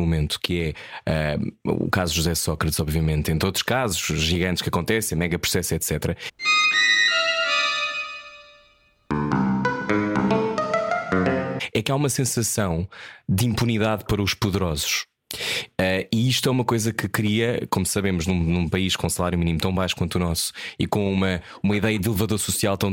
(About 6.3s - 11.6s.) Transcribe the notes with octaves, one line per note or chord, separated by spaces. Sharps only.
D#6 C7
A#6 B6
E5 F6
D5 D#6
D2
C2
B4
G#2
C2
A3
D#5
E5
F5
F#2
C3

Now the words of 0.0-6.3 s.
momento, que é o caso José Sócrates, obviamente, entre outros casos gigantes que acontecem, mega processo, etc.,